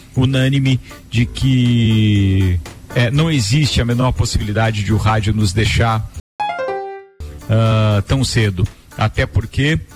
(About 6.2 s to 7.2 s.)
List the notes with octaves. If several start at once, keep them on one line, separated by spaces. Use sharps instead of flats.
G#5
F5
C5
G4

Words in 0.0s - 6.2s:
unânime de que é, não existe a menor possibilidade de o rádio nos deixar